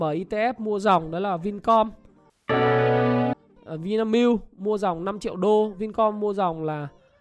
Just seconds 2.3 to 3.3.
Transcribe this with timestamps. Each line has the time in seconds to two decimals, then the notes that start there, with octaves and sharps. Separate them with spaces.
2.49 B2 B3 C#4 A4 D5 D#5 F#5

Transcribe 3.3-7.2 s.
uh, Vinamilk mua dòng 5 triệu đô, Vincom mua dòng là